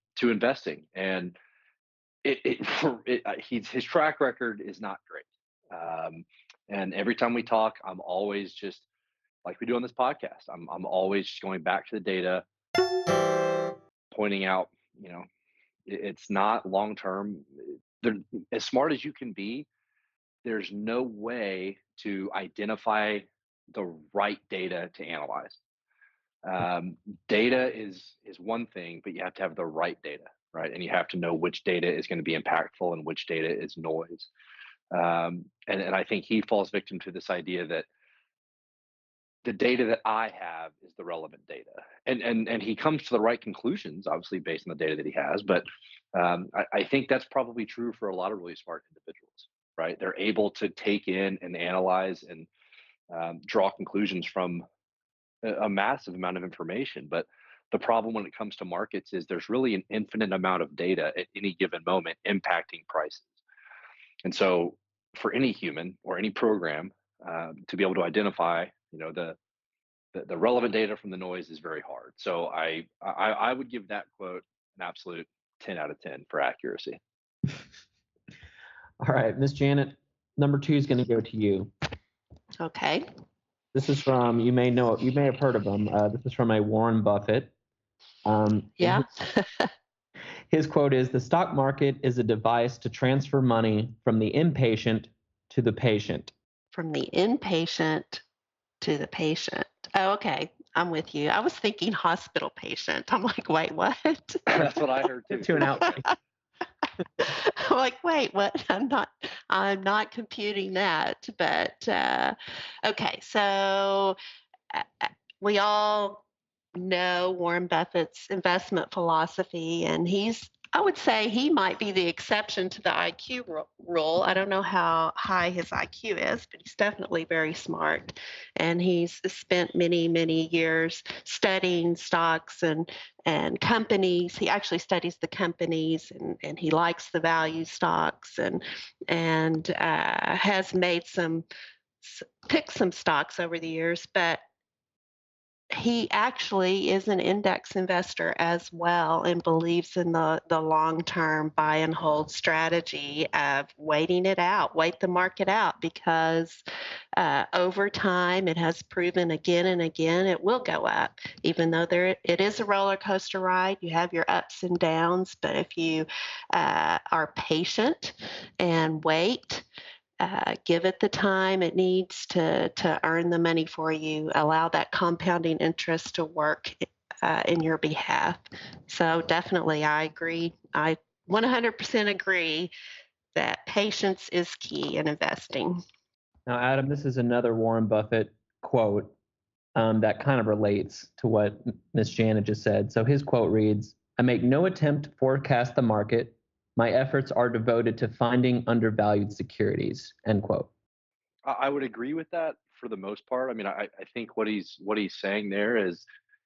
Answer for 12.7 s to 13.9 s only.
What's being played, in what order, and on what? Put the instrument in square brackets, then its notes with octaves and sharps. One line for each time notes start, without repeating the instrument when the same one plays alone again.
[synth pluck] F#4 F5 [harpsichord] A5
[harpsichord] E3 G3 [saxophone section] C5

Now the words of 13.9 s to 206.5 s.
pointing out, you know, it's not long term. As smart as you can be, there's no way to identify the right data to analyze. Um, data is is one thing, but you have to have the right data, right? And you have to know which data is going to be impactful and which data is noise. Um, and and I think he falls victim to this idea that the data that I have is the relevant data. And and and he comes to the right conclusions, obviously based on the data that he has. But um, I, I, think that's probably true for a lot of really smart individuals, right? They're able to take in and analyze and um, draw conclusions from a, a massive amount of information. But the problem when it comes to markets is there's really an infinite amount of data at any given moment impacting prices. And so, for any human or any program um, to be able to identify, you know, the, the, the relevant data from the noise is very hard. So I, I I would give that quote an absolute 10 out of 10 for accuracy. All right, Miss Janet, number two is going to go to you. Okay. This is from you may know you may have heard of him. Uh, this is from a Warren Buffett. Um, yeah. His, his quote is: "The stock market is a device to transfer money from the impatient to the patient." From the inpatient to the patient. Oh, okay. I'm with you. I was thinking hospital patient. I'm like, wait, what? That's what I heard too. to an outpatient. I'm like, wait, what? I'm not. I'm not computing that. But uh, okay, so uh, uh we all know Warren Buffett's investment philosophy, and he's I would say he might be the exception to the IQ rule. I don't know how high his IQ is, but he's definitely very smart. And he's spent many, many years studying stocks and, and companies. He actually studies the companies and, and he likes the value stocks and, and uh, has made some, picked some stocks over the years. But he actually is an index investor as well and believes in the, the long term buy and hold strategy of waiting it out, wait the market out, because uh, over time it has proven again and again it will go up. Even though there it is a roller coaster ride, you have your ups and downs, but if you uh, are patient and wait, uh, give it the time it needs to to earn the money for you. Allow that compounding interest to work uh, in your behalf. So definitely, I agree. I 100% agree that patience is key in investing. Now, Adam, this is another Warren Buffett quote um, that kind of relates to what Miss Janet just said. So his quote reads, "I make no attempt to forecast the market." My efforts are devoted to finding undervalued securities. End quote. I would agree with that for the most part. I mean, I, I think what he's what he's saying there is